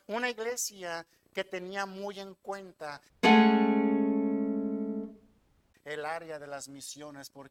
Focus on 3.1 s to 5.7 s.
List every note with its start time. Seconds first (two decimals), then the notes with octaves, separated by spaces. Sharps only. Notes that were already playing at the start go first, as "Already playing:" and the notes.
3.23 G#3 A3 C#4 G#4 A4 F#5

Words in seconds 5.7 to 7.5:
el área de las misiones. ¿Por